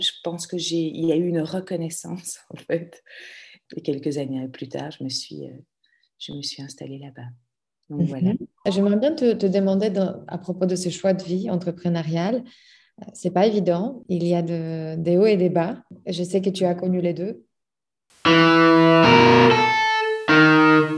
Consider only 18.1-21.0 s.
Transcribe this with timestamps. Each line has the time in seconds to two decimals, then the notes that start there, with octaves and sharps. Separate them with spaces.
18.26 E3
19.04 B2 A#4
19.51 A4
20.29 D#3